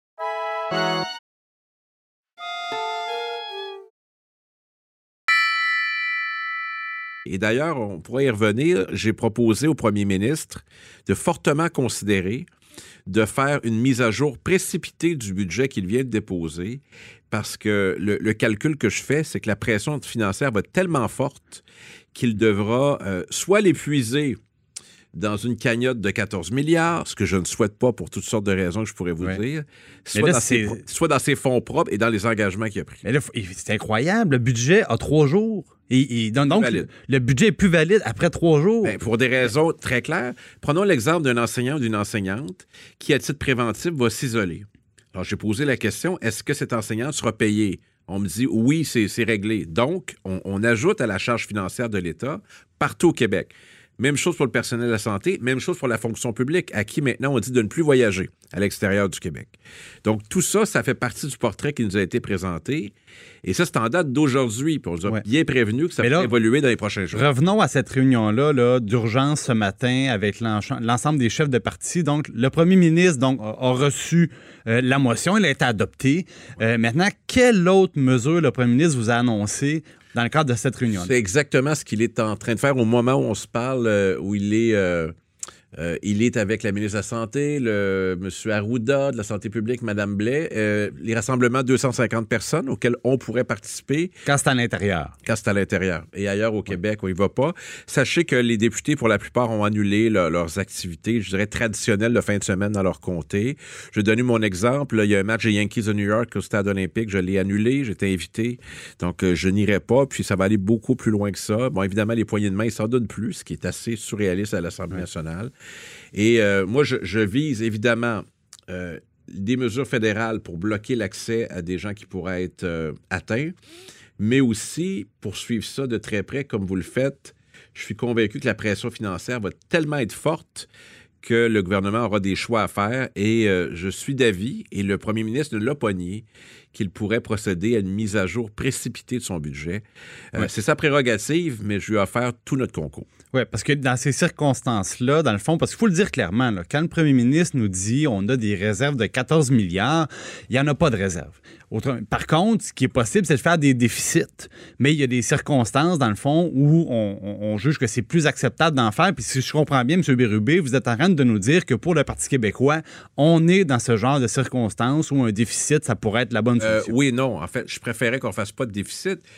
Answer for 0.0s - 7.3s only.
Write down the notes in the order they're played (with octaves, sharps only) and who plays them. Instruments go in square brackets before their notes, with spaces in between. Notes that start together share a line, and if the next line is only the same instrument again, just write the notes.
[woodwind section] A4 G#5 B5 [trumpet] E5
[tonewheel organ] E3 F#4 C#5 [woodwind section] G#3 G#4 [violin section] F#5 A#5 F#6
[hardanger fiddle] F5 [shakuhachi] F#5 [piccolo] D#6
[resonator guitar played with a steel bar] A4
[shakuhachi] A#4 [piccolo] G#5
[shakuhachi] G4
[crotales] E6 A6 B6 D7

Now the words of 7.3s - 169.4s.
Et d'ailleurs, on pourrait y revenir. J'ai proposé au premier ministre de fortement considérer de faire une mise à jour précipitée du budget qu'il vient de déposer, parce que le, calcul que je fais, c'est que la pression financière va être tellement forte qu'il devra euh, soit l'épuiser dans une cagnotte de 14 milliards, ce que je ne souhaite pas pour toutes sortes de raisons que je pourrais vous dire, soit, dans ses, soit, dans ses, fonds propres et dans les engagements qu'il a pris. c'est incroyable. Le budget a trois jours. Et, donc, le budget est plus valide après trois jours. Ben, pour des raisons très claires. Prenons l'exemple d'un enseignant ou d'une enseignante qui, à titre préventif, va s'isoler. Alors, j'ai posé la question est-ce que cet enseignant sera payé? On me dit oui, c'est c'est réglé. Donc, on, on ajoute à la charge financière de l'État partout au Québec. Même chose pour le personnel de la santé, même chose pour la fonction publique, à qui maintenant on dit de ne plus voyager à l'extérieur du Québec. Donc, tout ça, ça fait partie du portrait qui nous a été présenté. Et ça, c'est en date d'aujourd'hui. Puis on nous a Ouais. bien prévenu que ça va évoluer dans les prochains jours. Revenons à cette réunion-là là, d'urgence ce matin avec l'ensemble des chefs de parti. Donc, le premier ministre donc, a, reçu euh, la motion, elle a été adoptée. Euh, maintenant, quelle autre mesure le premier ministre vous a annoncé dans le cadre de cette réunion? C'est exactement ce qu'il est en train de faire au moment où on se parle, euh, où il est, euh, il est avec la ministre de la Santé, le M. Arruda de la Santé publique, Mme Blais, euh, les rassemblements de 250 personnes auxquels on pourrait participer Quand c'est à l'intérieur. quand c'est à l'intérieur. Et ailleurs au Québec, on y va pas. Sachez que les députés, pour la plupart, ont annulé le- leurs activités, je dirais, traditionnelles de fin de semaine dans leur comté. Je vais donner mon exemple. Il y a un match des Yankees de New York au stade olympique. Je l'ai annulé. J'étais invité. Donc, euh, je n'irai pas. Puis, ça va aller beaucoup plus loin que ça. Bon, évidemment, les poignées de main, ils s'en donnent plus, ce qui est assez surréaliste à l'Assemblée nationale. Et euh, moi, je, vise évidemment euh, des mesures fédérales pour bloquer l'accès à des gens qui pourraient être euh, atteints, mais aussi poursuivre ça de très près comme vous le faites. Je suis convaincu que la pression financière va tellement être forte que le gouvernement aura des choix à faire et je suis d'avis, et le premier ministre ne l'a pas nié, qu'il pourrait procéder à une mise à jour précipitée de son budget. Euh, C'est sa prérogative, mais je lui ai offert tout notre concours. Oui, parce que dans ces circonstances-là, dans le fond, parce qu'il faut le dire clairement, là, quand le premier ministre nous dit on a des réserves de 14 milliards, il n'y en a pas de réserve. Autrement- par contre, ce qui est possible, c'est de faire des déficits. Mais il y a des circonstances, dans le fond, où on, on- on juge que c'est plus acceptable d'en faire. Puis si je comprends bien, M. Bérubé, vous êtes en train de nous dire que pour le Parti québécois, on est dans ce genre de circonstances où un déficit, ça pourrait être la bonne Euh, solution. oui et non. En fait, je préférais qu'on fasse pas de déficit